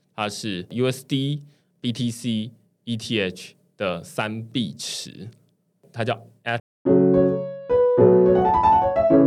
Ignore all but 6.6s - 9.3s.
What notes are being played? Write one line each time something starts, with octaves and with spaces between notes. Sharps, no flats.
C#3 F#3 A3
C#5
B4
B2 F#3 A3
C#5
F#5
A5
B5
A5
F#5
C#5
E5
C#3 E3 A3 C#5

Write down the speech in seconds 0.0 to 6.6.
它是 USD、BTC、ETH 的三币池，它叫 Atri。